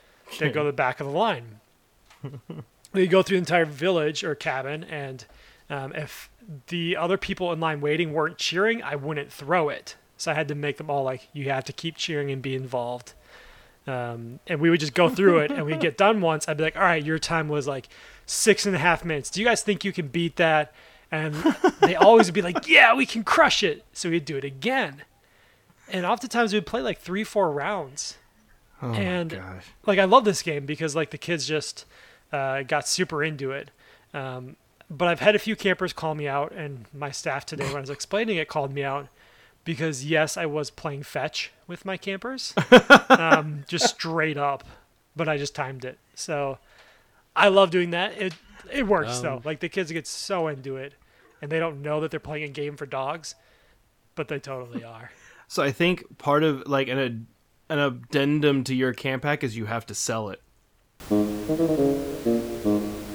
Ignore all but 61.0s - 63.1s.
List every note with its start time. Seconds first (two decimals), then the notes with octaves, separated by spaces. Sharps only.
61.11 G#2
61.49 D#3
61.59 E3
61.68 D#3
61.77 C#3
62.25 A#2
62.65 G#2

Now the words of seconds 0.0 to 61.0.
They'd go to the back of the line. We'd go through the entire village or cabin, and um, if the other people in line waiting weren't cheering, I wouldn't throw it. So I had to make them all like, you have to keep cheering and be involved. Um, and we would just go through it, and we'd get done once. I'd be like, all right, your time was like six and a half minutes. Do you guys think you can beat that? And they always would be like, yeah, we can crush it. So we'd do it again. And oftentimes we'd play like three, four rounds. Oh And- my gosh. Like I love this game because like the kids just uh, got super into it. Um, but I've had a few campers call me out, and my staff today, when I was explaining it, called me out because yes, I was playing fetch with my campers, um, just straight up, but I just timed it. So I love doing that. It it works though. Um, Like the kids get so into it, and they don't know that they're playing a game for dogs, but they totally are. So I think part of like an ad- an addendum to your camp hack is you have to sell it.